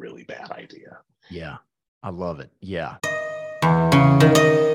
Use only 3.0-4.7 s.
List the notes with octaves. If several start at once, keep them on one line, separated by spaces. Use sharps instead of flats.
D#5
E2
C#3
D#3
D#5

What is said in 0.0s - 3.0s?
really bad idea. Yeah. I love it. Yeah.